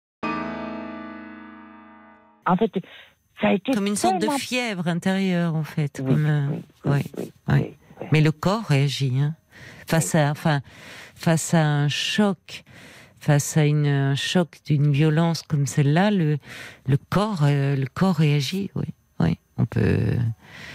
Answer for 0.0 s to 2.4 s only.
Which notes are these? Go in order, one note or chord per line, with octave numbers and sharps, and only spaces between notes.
E2 A3 D#4 D6 D#7